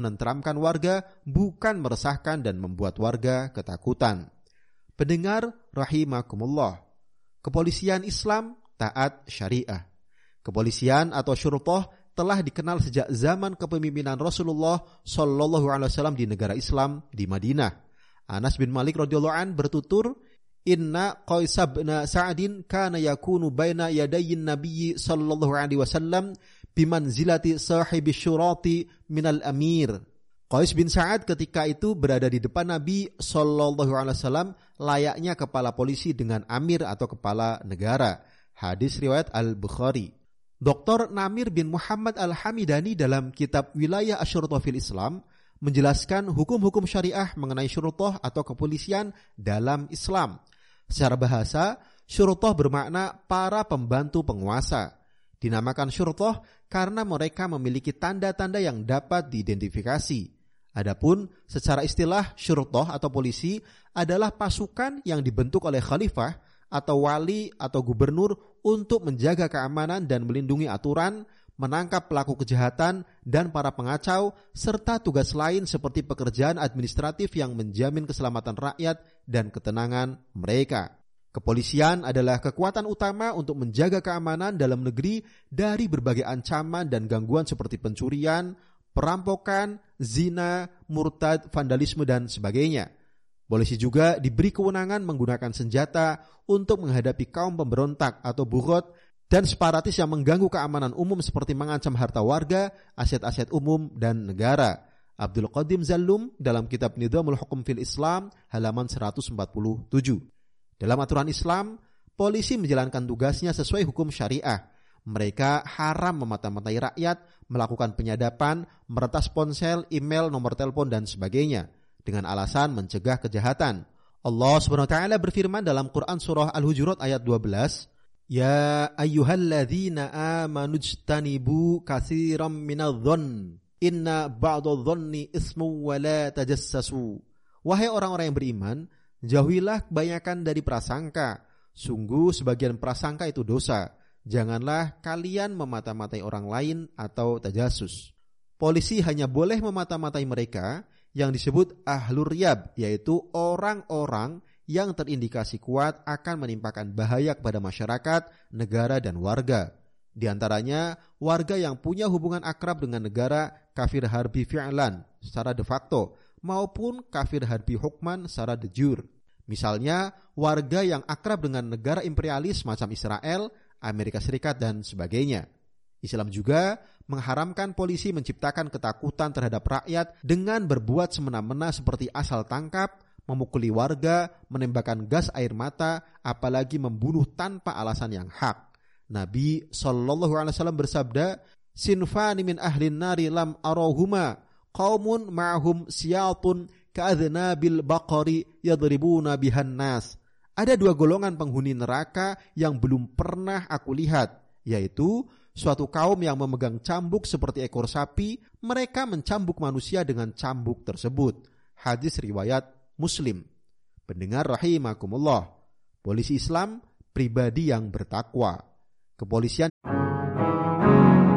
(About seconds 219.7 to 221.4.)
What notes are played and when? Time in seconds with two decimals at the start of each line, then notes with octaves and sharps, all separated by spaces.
219.85 G1 C#3
220.34 G#2 E3
220.80 F#1 E2 C#3 F#3 G#3